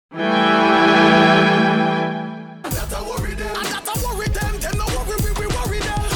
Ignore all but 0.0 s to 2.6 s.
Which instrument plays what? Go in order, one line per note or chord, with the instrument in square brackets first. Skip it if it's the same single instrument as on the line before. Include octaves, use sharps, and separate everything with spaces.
[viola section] E3 G3 A3 G5 G#5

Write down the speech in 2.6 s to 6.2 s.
And that a worry them. And that a worry them. Them no worry we we worry them.